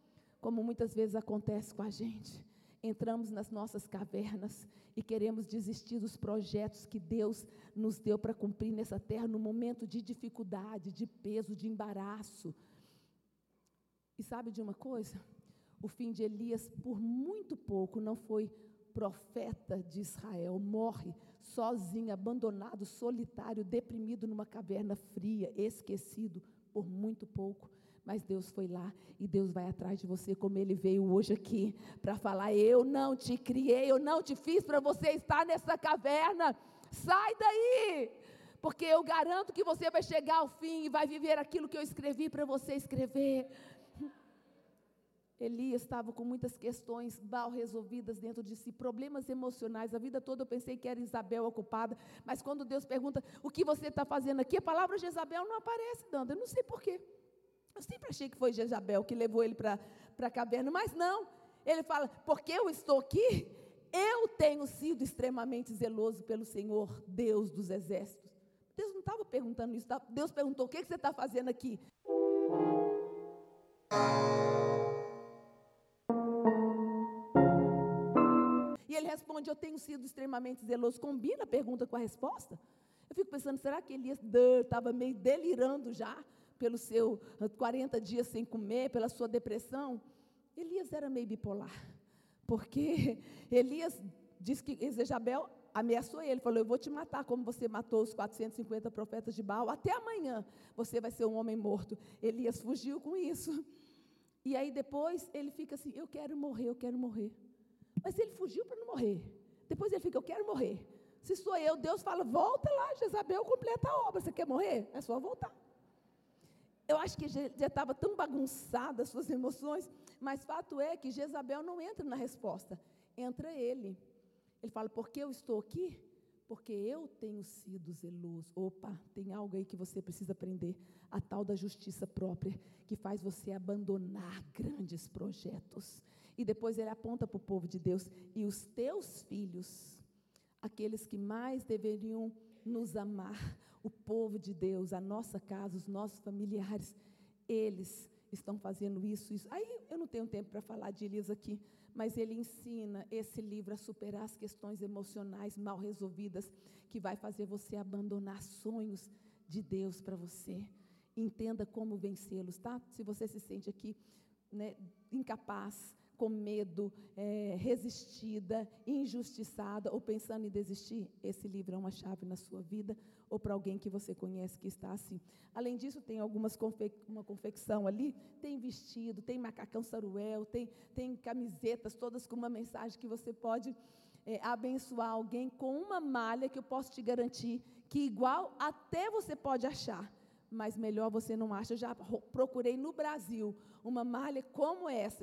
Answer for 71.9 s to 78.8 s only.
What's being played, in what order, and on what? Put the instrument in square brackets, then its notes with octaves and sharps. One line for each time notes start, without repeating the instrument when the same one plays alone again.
[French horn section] E4 G4 B4
D#3 F3 E4 G#4
[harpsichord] A#2 C#3 G#3
[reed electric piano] A#3
A3 A#5
D2 C#3 F3 G#4 F5 A#5
B3 D4 E4 D5 C6 E6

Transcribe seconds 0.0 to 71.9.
Como muitas vezes acontece com a gente. Entramos nas nossas cavernas e queremos desistir dos projetos que Deus nos deu para cumprir nessa terra no momento de dificuldade, de peso, de embaraço. E sabe de uma coisa? O fim de Elias, por muito pouco, não foi profeta de Israel, morre sozinho, abandonado, solitário, deprimido numa caverna fria, esquecido, por muito pouco. Mas Deus foi lá e Deus vai atrás de você, como Ele veio hoje aqui, para falar: Eu não te criei, eu não te fiz para você estar nessa caverna. Sai daí! Porque eu garanto que você vai chegar ao fim e vai viver aquilo que eu escrevi para você escrever. Elias estava com muitas questões mal resolvidas dentro de si, problemas emocionais. A vida toda eu pensei que era Isabel ocupada, mas quando Deus pergunta o que você está fazendo aqui, a palavra de Isabel não aparece, Danda. Eu não sei porquê. Eu sempre achei que foi Jezabel que levou ele para a caverna, mas não. Ele fala: porque eu estou aqui, eu tenho sido extremamente zeloso pelo Senhor, Deus dos exércitos. Deus não estava perguntando isso, tá? Deus perguntou: o que, que você está fazendo aqui?